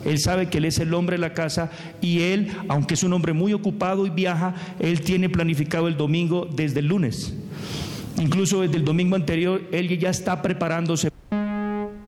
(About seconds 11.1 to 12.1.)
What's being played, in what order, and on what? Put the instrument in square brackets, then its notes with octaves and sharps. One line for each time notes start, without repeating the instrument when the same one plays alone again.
[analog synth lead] G#3